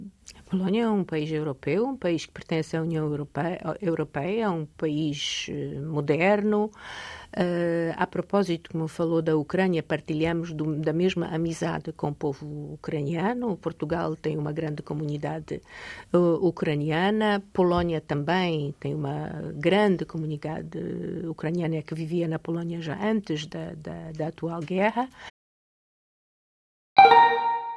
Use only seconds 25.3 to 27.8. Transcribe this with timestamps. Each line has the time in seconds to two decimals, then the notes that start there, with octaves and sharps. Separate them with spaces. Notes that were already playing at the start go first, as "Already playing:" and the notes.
26.98 G5
27.05 A#4
27.11 A#5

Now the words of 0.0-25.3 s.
Polónia é um país europeu, um país que pertence à União Europeia, Europeia um país eh, moderno, a propósito, como falou da Ucrânia, partilhamos do, da mesma amizade com o povo ucraniano. Portugal tem uma grande comunidade uh, ucraniana. Polónia também tem uma grande comunidade ucraniana que vivia na Polónia já antes da, da, da atual guerra